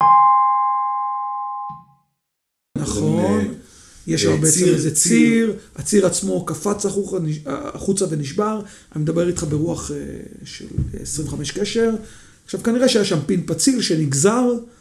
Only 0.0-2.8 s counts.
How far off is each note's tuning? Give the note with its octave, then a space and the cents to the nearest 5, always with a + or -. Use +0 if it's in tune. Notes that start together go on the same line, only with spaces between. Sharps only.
G#5 -25 C6 +0